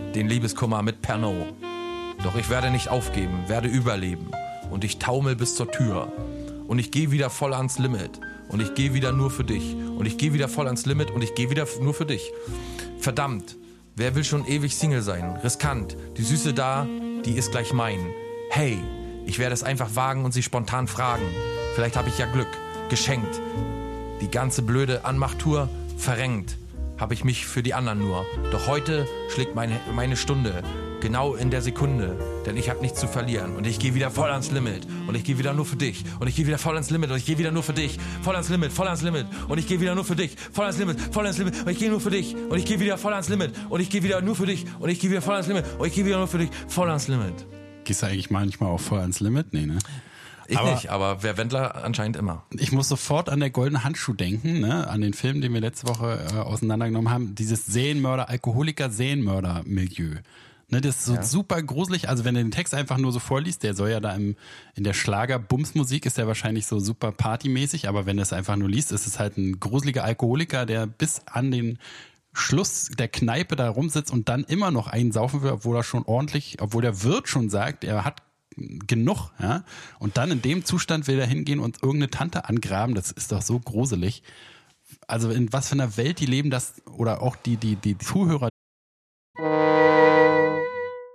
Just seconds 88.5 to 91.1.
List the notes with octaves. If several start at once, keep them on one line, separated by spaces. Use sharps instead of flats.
D#3 B4